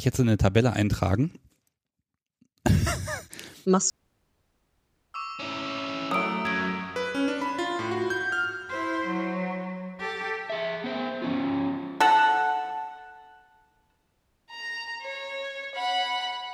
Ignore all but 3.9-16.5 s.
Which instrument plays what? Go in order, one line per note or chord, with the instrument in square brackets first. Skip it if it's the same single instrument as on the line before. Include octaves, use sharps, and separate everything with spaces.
[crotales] C#6 D6 E6
[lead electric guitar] C#4 E4
[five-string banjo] F#3 A3 [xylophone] D#6 D7 [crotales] E6
[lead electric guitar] F#2 [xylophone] G#6 D7
[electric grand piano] B4
C#4
D4
B5
F4
A2
F#4
G6
F6
[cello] E4 C5
F#3
G4 A4
[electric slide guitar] G#4 E5
B3 C5
F3 C#4 F4
[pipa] A4 F#5
[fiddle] A#5
C#5
F#5 B5